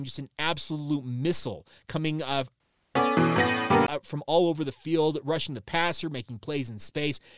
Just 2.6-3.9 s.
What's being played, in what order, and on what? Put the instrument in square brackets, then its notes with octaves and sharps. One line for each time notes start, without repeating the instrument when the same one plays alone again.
[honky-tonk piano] B3 [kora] C#4 A4 D5
[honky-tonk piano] B2 E3
A2 B3 A#6
[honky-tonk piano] A#2 D3 B3 [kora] G3 A#4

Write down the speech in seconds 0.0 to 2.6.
just an absolute missile coming uh,